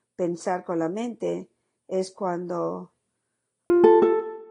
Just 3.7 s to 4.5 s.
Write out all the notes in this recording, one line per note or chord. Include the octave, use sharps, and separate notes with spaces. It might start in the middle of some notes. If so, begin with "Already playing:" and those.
Already playing: F4
A4
A4